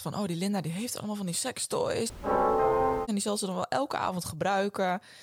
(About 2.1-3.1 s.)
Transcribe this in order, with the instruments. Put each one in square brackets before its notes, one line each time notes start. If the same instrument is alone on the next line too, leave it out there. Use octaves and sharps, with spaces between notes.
[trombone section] B2 G3 C#4 [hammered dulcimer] G#3 C4 A4
[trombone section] C#2 C3 [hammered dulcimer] C5 D#5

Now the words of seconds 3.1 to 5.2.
En die zal ze dan wel elke avond gebruiken.